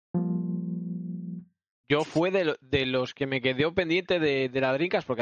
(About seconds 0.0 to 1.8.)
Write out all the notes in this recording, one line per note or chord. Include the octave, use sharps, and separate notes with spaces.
F3 G3 A#3